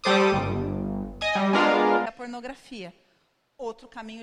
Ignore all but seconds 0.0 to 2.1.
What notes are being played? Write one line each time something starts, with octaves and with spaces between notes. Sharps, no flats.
G3 A4 C5 D6 D#6
G1
D#5 G#5 D#6
G3
G#3 B3 D4 F4 A#4 F5